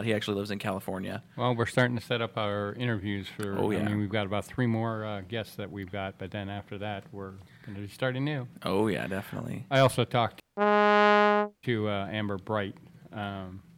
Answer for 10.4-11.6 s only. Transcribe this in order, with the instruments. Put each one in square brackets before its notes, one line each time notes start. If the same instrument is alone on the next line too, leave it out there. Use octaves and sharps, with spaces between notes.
[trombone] G#3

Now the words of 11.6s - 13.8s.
to uh, Amber Bright, um,